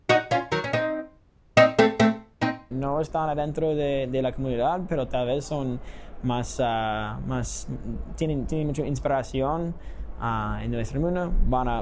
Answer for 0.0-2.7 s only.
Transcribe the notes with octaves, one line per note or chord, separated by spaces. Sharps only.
D#4 F#4
C#4 F4
D#3 F#3
C#4
C4 D#4
C4 D#4
A3 C4
A3 C4
C4 D#4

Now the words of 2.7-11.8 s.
no están adentro de, de la comunidad pero tal vez son más, ah, más tienen, tienen mucha inspiración ah, en nuestro mundo, van a,